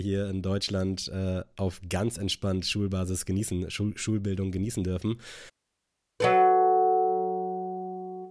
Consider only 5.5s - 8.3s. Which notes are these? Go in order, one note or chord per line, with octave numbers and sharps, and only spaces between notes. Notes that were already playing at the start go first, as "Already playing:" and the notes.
F#3 A4 B4